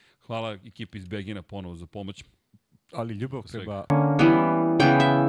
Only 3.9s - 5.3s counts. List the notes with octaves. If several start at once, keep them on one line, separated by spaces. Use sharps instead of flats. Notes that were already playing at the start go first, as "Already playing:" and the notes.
Already playing: D3 A#3 C#4
E3 G3 B3
C#3 E3 B3 G5
E5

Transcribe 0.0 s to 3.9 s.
Hvala ekipi iz Begina ponovo za pomoć. Ali ljubav prema,